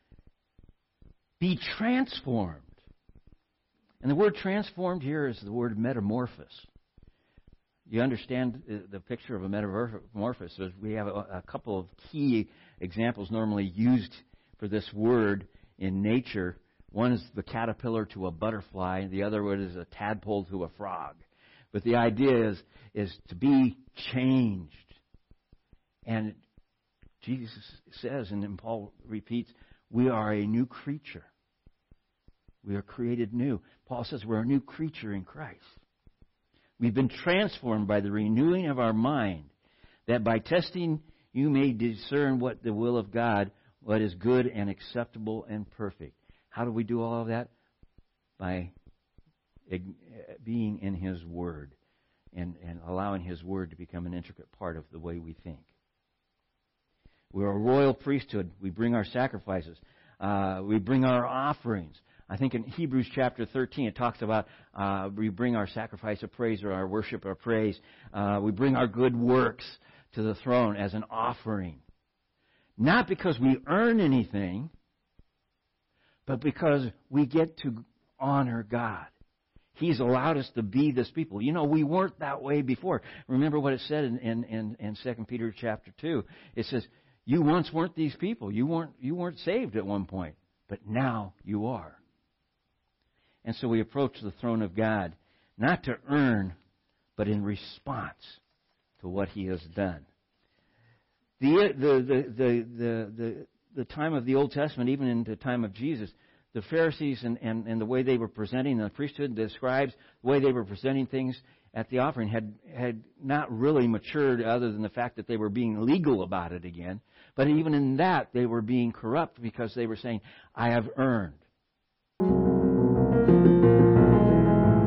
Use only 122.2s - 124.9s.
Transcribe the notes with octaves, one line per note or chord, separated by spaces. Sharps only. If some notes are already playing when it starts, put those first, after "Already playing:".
Already playing: F#3 G#3
C2
C2
C2
B2
C2
A#3
F3
F3
A#2
F3
B1
G#3
E3
G#3
A2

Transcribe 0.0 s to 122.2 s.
Be transformed and the word transformed here is the word metamorphosis. You understand the picture of a metamorphosis. We have a, couple of key examples normally used for this word in nature. One is the caterpillar to a butterfly, the other one is a tadpole to a frog. But the idea is, is to be changed. And Jesus says, and then Paul repeats, we are a new creature. We are created new. Paul says we're a new creature in Christ. We've been transformed by the renewing of our mind, that by testing you may discern what the will of God, what is good and acceptable and perfect. How do we do all of that? By being in His Word and, and allowing His Word to become an intricate part of the way we think. We're a royal priesthood. We bring our sacrifices. Uh, we bring our offerings. I think in Hebrews chapter 13 it talks about uh, we bring our sacrifice of praise or our worship or praise. Uh, we bring our good works to the throne as an offering. Not because we earn anything, but because we get to honor God. He's allowed us to be this people. You know, we weren't that way before. Remember what it said in, in, in, in 2 Peter chapter 2. It says, you once weren't these people. You weren't, you weren't saved at one point, but now you are. And so we approach the throne of God, not to earn, but in response to what He has done. The, the, the, the, the, time of the Old Testament, even in the time of Jesus, the Pharisees and, and, and the way they were presenting the priesthood, the scribes, the way they were presenting things at the offering had, had not really matured other than the fact that they were being legal about it again. But even in that, they were being corrupt because they were saying, I have earned.